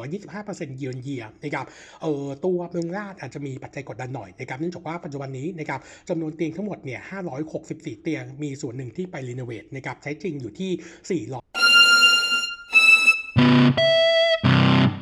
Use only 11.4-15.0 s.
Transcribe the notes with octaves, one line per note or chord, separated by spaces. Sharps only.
F6
E6
C#3 B3
E5
G2 C3